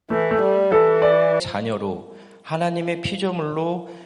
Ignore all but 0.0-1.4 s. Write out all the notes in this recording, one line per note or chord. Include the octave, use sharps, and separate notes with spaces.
E3 A3
A3
G3
E3 A4
D5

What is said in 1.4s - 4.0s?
자녀로 하나님의 피조물로